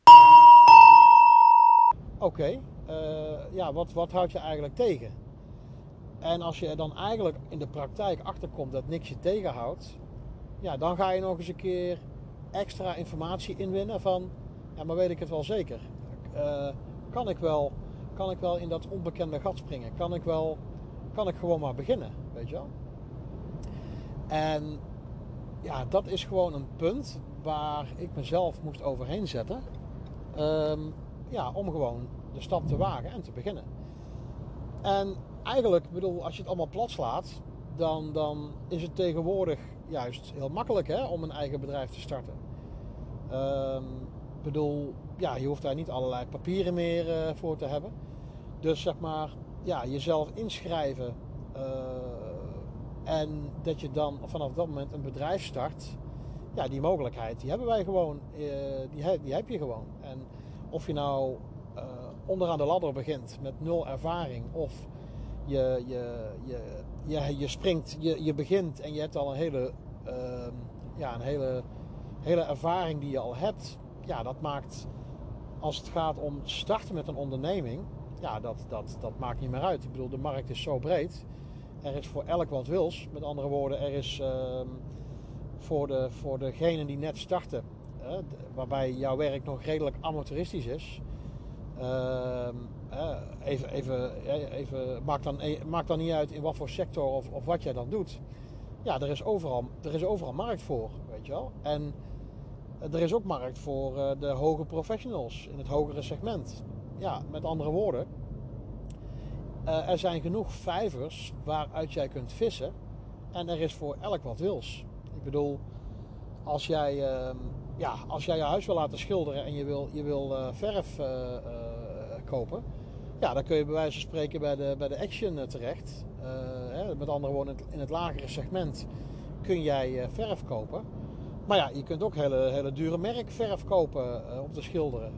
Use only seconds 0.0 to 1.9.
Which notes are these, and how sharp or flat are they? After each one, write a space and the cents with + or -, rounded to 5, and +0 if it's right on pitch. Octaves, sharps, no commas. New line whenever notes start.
A#5 +45
A#5 -40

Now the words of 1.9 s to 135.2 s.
oké, uh, ja, wat, wat houd je eigenlijk tegen? En als je er dan eigenlijk in de praktijk achterkomt dat niks je tegenhoudt, ja, dan ga je nog eens een keer extra informatie inwinnen van, ja, maar weet ik het wel zeker? Uh, kan, ik wel, kan ik wel in dat onbekende gat springen? Kan ik wel, kan ik gewoon maar beginnen, weet je wel? En ja, dat is gewoon een punt waar ik mezelf moest overheen zetten. Um, ja, om gewoon de stap te wagen en te beginnen. En eigenlijk, bedoel, als je het allemaal plat slaat, dan, dan is het tegenwoordig juist heel makkelijk hè, om een eigen bedrijf te starten. Um, bedoel, ja, je hoeft daar niet allerlei papieren meer uh, voor te hebben. Dus zeg maar, ja, jezelf inschrijven. Uh, en dat je dan vanaf dat moment een bedrijf start. Ja, die mogelijkheid, die hebben wij gewoon. Uh, die, die heb je gewoon. En of je nou onderaan de ladder begint met nul ervaring. Of je, je, je, je, je springt, je, je begint en je hebt al een hele, uh, ja, een hele, hele ervaring die je al hebt. Ja, dat maakt, als het gaat om starten met een onderneming, ja, dat, dat, dat maakt niet meer uit. Ik bedoel, de markt is zo breed. Er is voor elk wat wils. Met andere woorden, er is uh, voor, de, voor degenen die net starten, waarbij jouw werk nog redelijk amateuristisch is. Uh, even, even, even maakt, dan, maakt dan niet uit in wat voor sector of, of wat jij dan doet. Ja, er is, overal, er is overal markt voor, weet je wel. En er is ook markt voor eh, de hoge professionals in het hogere segment. Ja, met andere woorden, uh, er zijn genoeg vijvers waaruit jij kunt vissen. En er is voor elk wat wils. Ik bedoel, als jij, uh, ja, als jij je huis wil laten schilderen en je wil, je wil uh, verf kopen ja, dan kun je bij wijze van spreken bij de, bij de Action eh, terecht. Hè, met andere woorden, in het lagere segment kun jij verf kopen. Maar ja, je kunt ook hele, hele dure merk verf kopen om te schilderen.